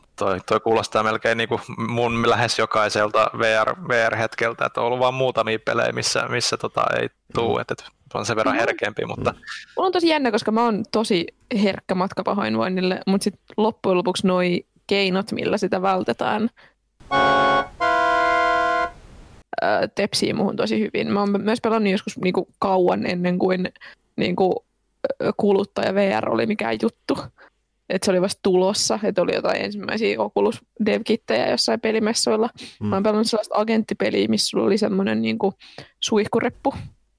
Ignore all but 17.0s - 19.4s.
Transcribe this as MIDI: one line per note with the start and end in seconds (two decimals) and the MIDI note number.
17.12 17.60 38
17.12 17.60 49
17.12 17.60 61
17.12 17.60 78
17.12 17.60 85
17.81 18.84 64
17.81 18.84 71
17.81 18.84 77
17.81 18.84 84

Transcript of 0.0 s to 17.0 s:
toi, toi kuulostaa melkein niin kuin mun lähes jokaiselta VR, VR-hetkeltä, että on ollut vaan muutamia pelejä, missä, missä tota ei tuu, mm. että on sen verran herkempi, mutta... Mulla on tosi jännä, koska mä oon tosi herkkä matkapahoinvoinnille, mutta sitten loppujen lopuksi noi keinot, millä sitä vältetään,